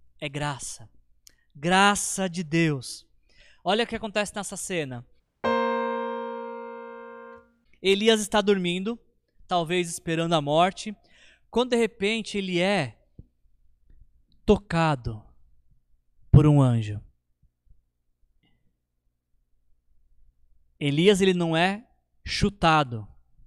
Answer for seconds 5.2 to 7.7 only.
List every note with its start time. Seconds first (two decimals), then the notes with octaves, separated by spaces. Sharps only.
5.44 A#3 C5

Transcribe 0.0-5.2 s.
é graça. Graça de Deus. Olha o que acontece nessa cena.